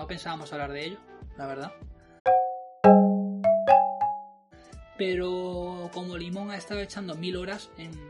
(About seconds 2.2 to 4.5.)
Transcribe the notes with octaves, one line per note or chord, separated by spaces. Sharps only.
C5 F#5
G3 G#4 C5 D#5 G5 G#5
E5
C#5 G5 G#5
G#5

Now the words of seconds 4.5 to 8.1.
Pero como Limón ha estado echando mil horas en